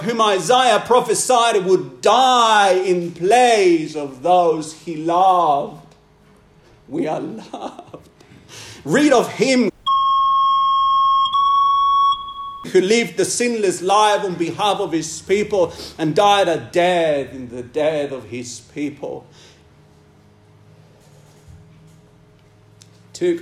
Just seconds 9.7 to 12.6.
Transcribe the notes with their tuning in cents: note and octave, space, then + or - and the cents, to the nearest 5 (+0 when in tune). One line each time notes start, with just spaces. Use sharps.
C#6 -35
C#6 +5